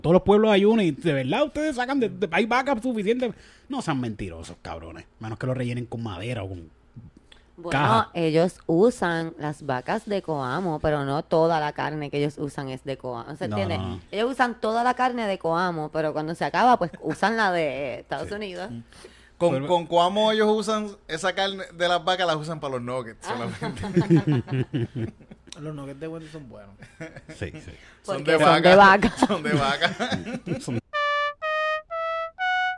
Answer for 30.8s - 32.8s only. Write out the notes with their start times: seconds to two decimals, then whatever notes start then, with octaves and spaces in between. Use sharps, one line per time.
30.94 D5
31.43 D#5
31.91 E5
32.40 F#5